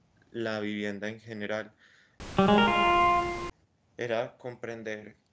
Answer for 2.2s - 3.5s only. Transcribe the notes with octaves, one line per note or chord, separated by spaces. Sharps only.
G3
G#3
A#4
F4